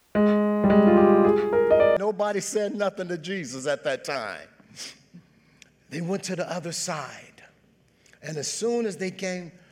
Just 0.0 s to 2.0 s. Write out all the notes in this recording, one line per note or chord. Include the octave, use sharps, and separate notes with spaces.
G#3
G3
G#3
F4
G4
G#4
A#4
D#5
D5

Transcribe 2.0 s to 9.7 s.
Nobody said nothing to Jesus at that time. They went to the other side. And as soon as they came